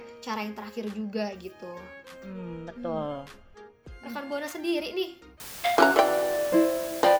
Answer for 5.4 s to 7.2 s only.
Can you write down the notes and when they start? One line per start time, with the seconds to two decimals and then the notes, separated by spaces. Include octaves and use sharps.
5.64 F5
5.78 E3 C#4 F#4 A#5 F#6
5.96 E3 D5 G5
6.52 E4 C5
7.03 F3 B4 D5 G5 B5